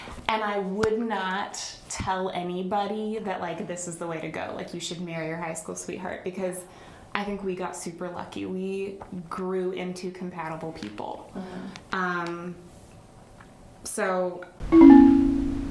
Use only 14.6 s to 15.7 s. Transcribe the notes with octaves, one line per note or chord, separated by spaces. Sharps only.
E4
C#4
B3